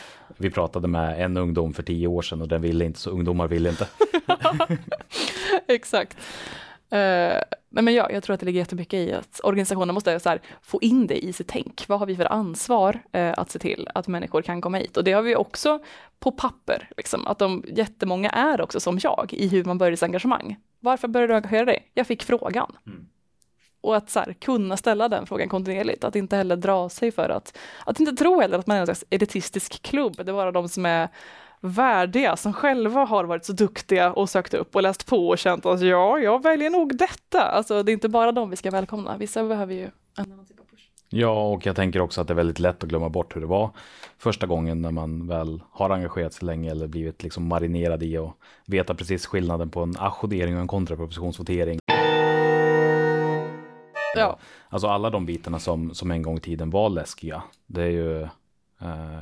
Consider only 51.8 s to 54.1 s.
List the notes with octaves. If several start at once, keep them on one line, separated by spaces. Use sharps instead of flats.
D#3 B3 F#4 A#4 A5
D5 D#5 A5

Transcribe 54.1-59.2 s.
Ja. Alltså alla de bitarna som, som en gång i tiden var läskiga. Det är ju, eh,